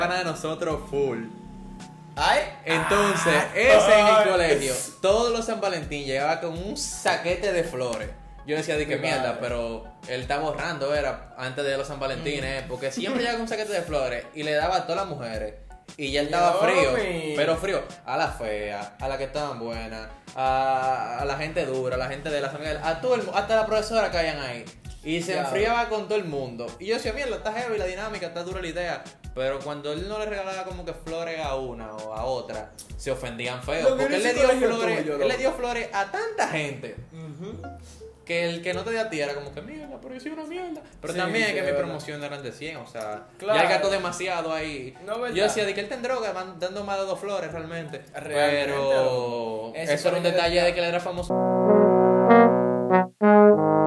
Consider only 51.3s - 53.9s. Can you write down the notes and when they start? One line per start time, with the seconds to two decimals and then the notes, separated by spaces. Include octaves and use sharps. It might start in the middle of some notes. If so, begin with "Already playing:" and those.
Already playing: B2 F#3
51.65 G#3
52.28 A#3
52.90 F#3
53.23 G#3
53.53 G#2 D#3